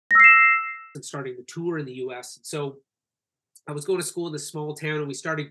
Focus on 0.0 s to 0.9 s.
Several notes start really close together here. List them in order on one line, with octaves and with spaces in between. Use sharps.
A#6 E6 C7 E7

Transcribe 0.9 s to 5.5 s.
and starting to tour in the U.S. So I was going to school in this small town and we started